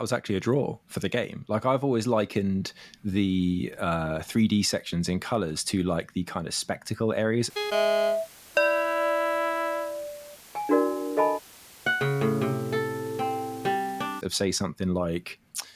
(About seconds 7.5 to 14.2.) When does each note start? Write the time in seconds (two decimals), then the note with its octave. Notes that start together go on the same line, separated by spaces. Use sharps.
7.56 G#4
7.71 G#3 E5
8.57 E4 D5
10.55 G#5
10.69 D4 E4 F#4 A#4 D5
11.17 A4 D#5 G#5 A5 B5
11.86 F#5
12.01 C#3
12.21 A2
12.41 C3
12.72 A4
13.19 C4
13.65 G3
14.00 D4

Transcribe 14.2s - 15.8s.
of, say, something like